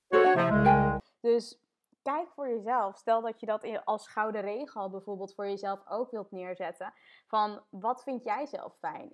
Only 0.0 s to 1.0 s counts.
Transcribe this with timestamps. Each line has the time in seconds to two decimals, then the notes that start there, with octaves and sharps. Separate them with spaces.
0.13 F#4 A4 C5 C#5
0.24 D4 F#5
0.36 C3 F3 E4 E5
0.51 C2 C#3 G#3
0.65 A#4 G5 G#5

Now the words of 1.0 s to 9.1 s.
Dus kijk voor jezelf. Stel dat je dat als gouden regel bijvoorbeeld voor jezelf ook wilt neerzetten. Van wat vind jij zelf fijn?